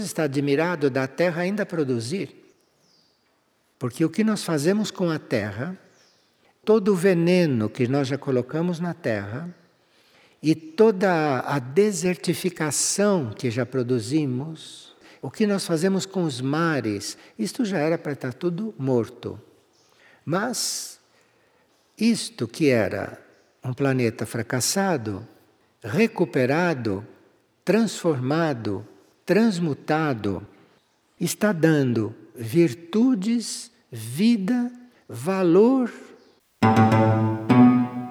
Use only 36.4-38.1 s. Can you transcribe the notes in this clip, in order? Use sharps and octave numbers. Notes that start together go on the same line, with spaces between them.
A2
A2
A2
B2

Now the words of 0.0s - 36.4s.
estar admirados da terra ainda produzir. Porque o que nós fazemos com a terra, todo o veneno que nós já colocamos na terra, e toda a desertificação que já produzimos, o que nós fazemos com os mares, isto já era para estar tudo morto. Mas isto que era um planeta fracassado, recuperado transformado, transmutado, está dando virtudes, vida, valor